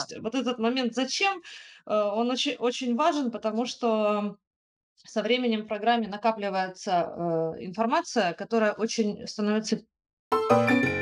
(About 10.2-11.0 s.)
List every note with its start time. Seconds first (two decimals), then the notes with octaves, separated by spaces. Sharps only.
10.32 A4 C6 E6
10.49 A#2 B4 D5 G5 D#6 E6
10.67 B3 C#4 A6 D7
10.83 F#1 D7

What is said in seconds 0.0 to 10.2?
есть вот этот момент зачем, э, он очень, очень важен, потому что со временем в программе накапливается э, информация, которая очень становится